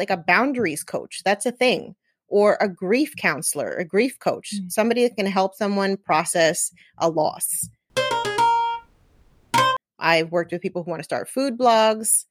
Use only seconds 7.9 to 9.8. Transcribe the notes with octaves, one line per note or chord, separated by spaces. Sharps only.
C5
A#4
G#4
A#4
A#4
C5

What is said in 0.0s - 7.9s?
Like a boundaries coach. That's a thing. Or a grief counselor, a grief coach, mm-hmm. somebody that can help someone process a loss.